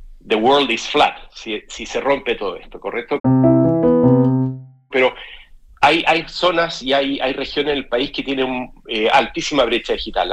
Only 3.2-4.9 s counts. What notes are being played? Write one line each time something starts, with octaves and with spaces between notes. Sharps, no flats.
C3
E4
E3
B3
C3